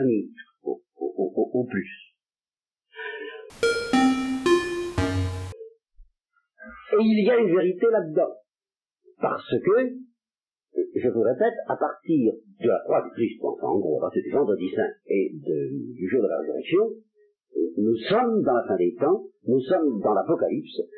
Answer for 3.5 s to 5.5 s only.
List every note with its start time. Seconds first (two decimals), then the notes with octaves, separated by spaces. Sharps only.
3.63 A#4
3.93 C4
4.46 F4
4.98 F#2